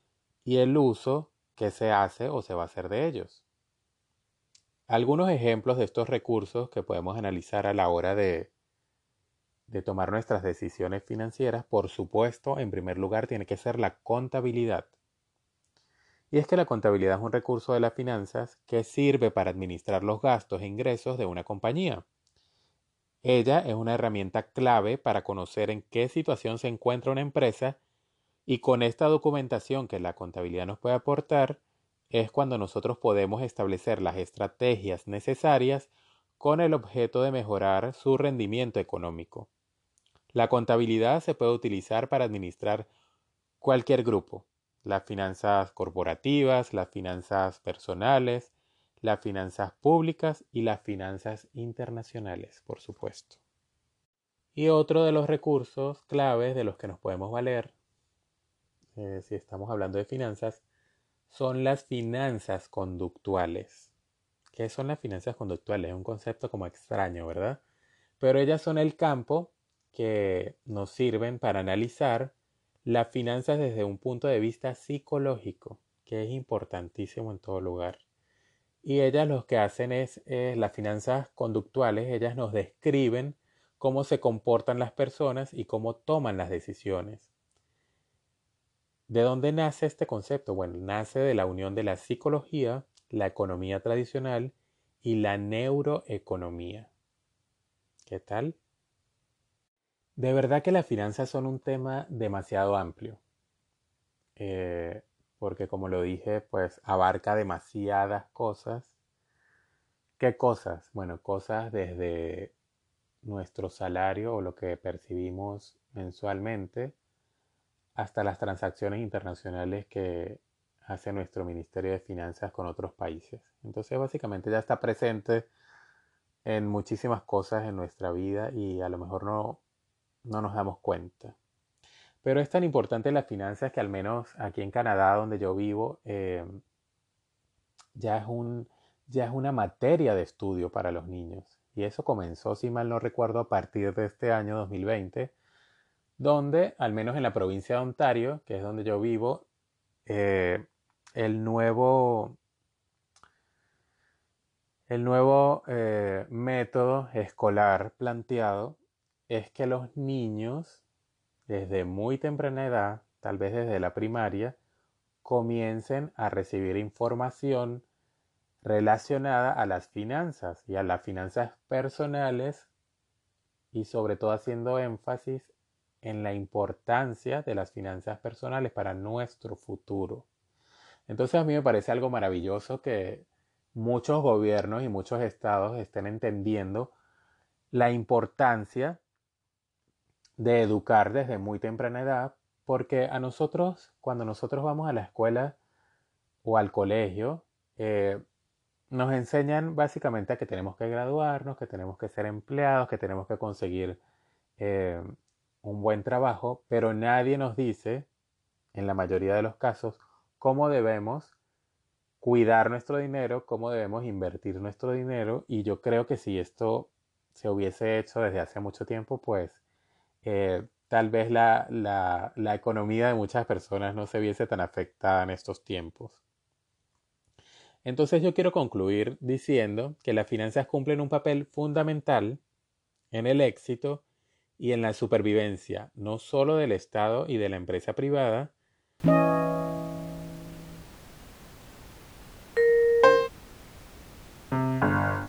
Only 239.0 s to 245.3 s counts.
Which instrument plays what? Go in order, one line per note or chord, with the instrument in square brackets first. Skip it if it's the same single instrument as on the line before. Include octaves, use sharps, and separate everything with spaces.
[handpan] E3 C#4 D#5
[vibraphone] A#4
[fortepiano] C5
[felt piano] C3
G1